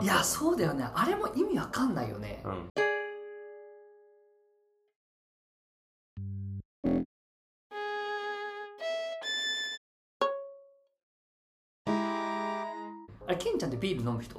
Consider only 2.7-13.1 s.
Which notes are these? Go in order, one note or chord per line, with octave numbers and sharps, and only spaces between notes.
G#4 D5
G2
F1 D4 C#5
G#4
E5
A6
C#5
G#3 E4 G4 A#5 D6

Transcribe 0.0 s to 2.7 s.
いやそうだよね。あれも意味わかんないよね、うん。